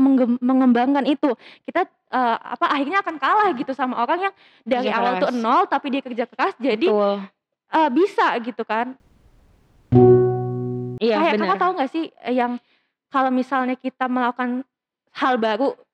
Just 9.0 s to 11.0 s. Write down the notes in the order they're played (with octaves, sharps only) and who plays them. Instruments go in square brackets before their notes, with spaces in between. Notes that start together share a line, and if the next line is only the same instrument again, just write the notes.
[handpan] B2 F#4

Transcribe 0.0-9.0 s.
mengem- mengembangkan itu kita eh, apa akhirnya akan kalah gitu sama orang yang dari Kerja awal keras. tuh nol tapi dia kerja keras jadi betul eh, bisa gitu kan.